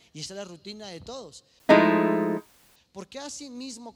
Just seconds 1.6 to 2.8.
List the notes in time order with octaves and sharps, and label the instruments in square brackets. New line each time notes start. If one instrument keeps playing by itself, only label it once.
[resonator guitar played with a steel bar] F3 G#3 A3 D#4 E4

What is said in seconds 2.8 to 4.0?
Porque así mismo